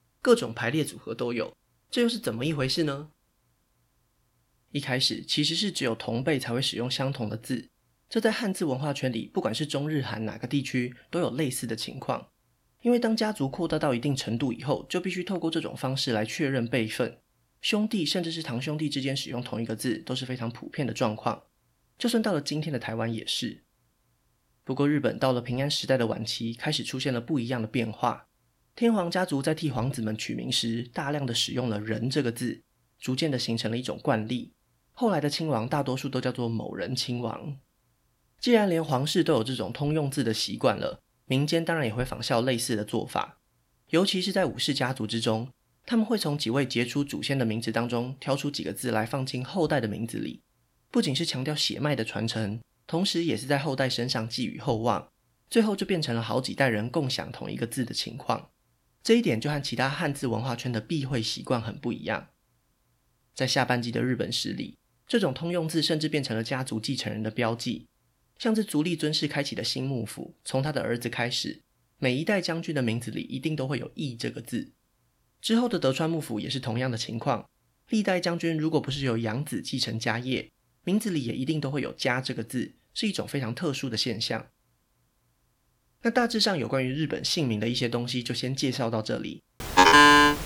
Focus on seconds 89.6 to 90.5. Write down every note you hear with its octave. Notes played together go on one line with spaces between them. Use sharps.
F#2
E2
D3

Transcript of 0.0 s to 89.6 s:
各种排列组合都有，这又是怎么一回事呢？一开始其实是只有同辈才会使用相同的字，这在汉字文化圈里，不管是中日韩哪个地区都有类似的情况。因为当家族扩大到一定程度以后，就必须透过这种方式来确认辈分，兄弟甚至是堂兄弟之间使用同一个字都是非常普遍的状况，就算到了今天的台湾也是。不过，日本到了平安时代的晚期，开始出现了不一样的变化。天皇家族在替皇子们取名时，大量的使用了“人”这个字，逐渐的形成了一种惯例。后来的亲王大多数都叫做某人亲王。既然连皇室都有这种通用字的习惯了，民间当然也会仿效类似的做法。尤其是在武士家族之中，他们会从几位杰出祖先的名字当中挑出几个字来放进后代的名字里，不仅是强调血脉的传承，同时也是在后代身上寄予厚望，最后就变成了好几代人共享同一个字的情况。这一点就和其他汉字文化圈的避讳习惯很不一样。在下半季的日本史里，这种通用字甚至变成了家族继承人的标记。像是足利尊氏开启的新幕府，从他的儿子开始，每一代将军的名字里一定都会有“义”这个字。之后的德川幕府也是同样的情况，历代将军如果不是由养子继承家业，名字里也一定都会有“家”这个字，是一种非常特殊的现象。那大致上有关于日本姓名的一些东西就先介绍到这里。